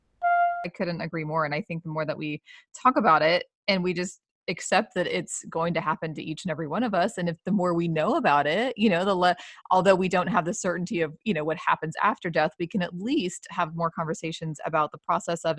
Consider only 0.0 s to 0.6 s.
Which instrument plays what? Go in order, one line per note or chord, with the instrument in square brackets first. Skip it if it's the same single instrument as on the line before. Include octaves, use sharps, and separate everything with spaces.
[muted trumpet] F5